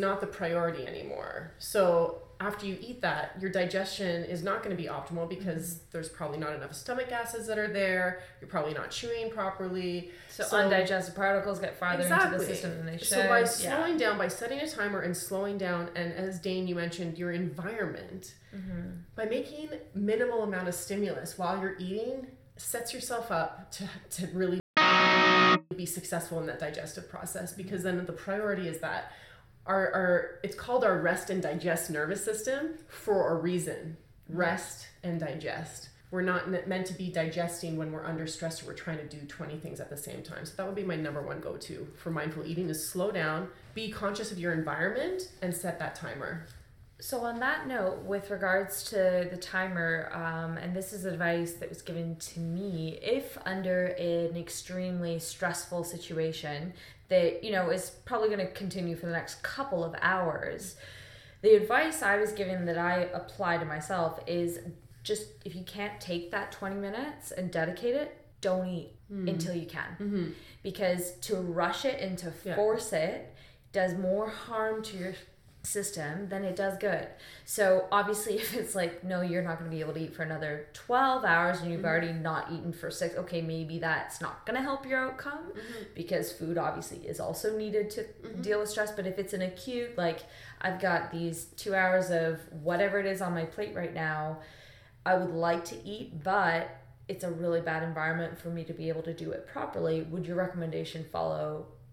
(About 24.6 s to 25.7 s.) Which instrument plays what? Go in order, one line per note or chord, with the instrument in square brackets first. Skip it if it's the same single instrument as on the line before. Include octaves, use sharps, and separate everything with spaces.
[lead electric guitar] F#3 D#4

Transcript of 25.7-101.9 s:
be successful in that digestive process because then the priority is that our, our it's called our rest and digest nervous system for a reason. Rest and digest. We're not meant to be digesting when we're under stress or we're trying to do 20 things at the same time. So that would be my number one go-to for mindful eating is slow down be conscious of your environment and set that timer. So, on that note, with regards to the timer, um, and this is advice that was given to me, if under an extremely stressful situation that, you know, is probably going to continue for the next couple of hours, the advice I was given that I apply to myself is just if you can't take that 20 minutes and dedicate it, don't eat hmm. until you can. Mm-hmm. Because to rush it and to Yeah. force it does more harm to your system then it does good. So obviously if it's like no you're not going to be able to eat for another 12 hours and you've mm-hmm. already not eaten for 6 okay maybe that's not going to help your outcome mm-hmm. because food obviously is also needed to mm-hmm. deal with stress. But if it's an acute like I've got these 2 hours of whatever it is on my plate right now I would like to eat but it's a really bad environment for me to be able to do it properly would your recommendation follow